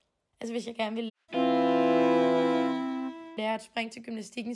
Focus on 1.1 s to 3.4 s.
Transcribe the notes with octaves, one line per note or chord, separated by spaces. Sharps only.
E3 C4 E4 F4